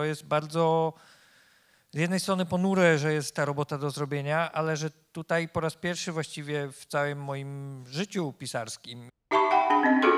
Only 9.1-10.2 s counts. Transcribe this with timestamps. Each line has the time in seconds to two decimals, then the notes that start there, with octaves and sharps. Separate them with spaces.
9.31 D#4 G4 E5 A5 B5 C#6
9.51 F#5 G5 B5
9.70 D4 G#4 B5
9.83 C4 C#4 D#5
10.02 F4 F#4 G#4 A4 C6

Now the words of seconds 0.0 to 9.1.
jest bardzo z jednej strony ponure, że jest ta robota do zrobienia, ale że tutaj po raz pierwszy właściwie w całym moim życiu pisarskim